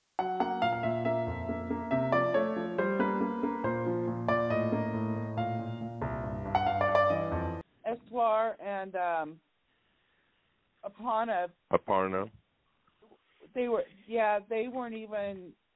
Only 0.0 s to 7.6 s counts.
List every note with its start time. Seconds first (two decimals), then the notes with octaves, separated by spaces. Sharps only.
0.19 F#3 F#5
0.40 A#3 F#5
0.62 A#2 F5
0.73 F5
0.83 A#2 E5
1.05 A#3 E5
1.27 F2
1.49 A#3
1.70 A#3
1.91 C3 E5
2.12 F3 D5
2.34 A3 C#5
2.56 F3
2.78 G3 C5
2.99 A#3 B4
3.21 A#3
3.43 A#3
3.64 A#2 C5
3.86 F3
4.08 A#2
4.28 A#2 D5
4.50 A2 D#5
4.72 A#3
4.94 A2
5.16 A2
5.37 A#2 F5
5.59 A#2
5.81 A#2
6.02 C2
6.23 G2
6.45 G2
6.55 F#5
6.66 G2 F5
6.81 D5
6.88 G2
6.95 D5
7.10 E3 D#5
7.32 F2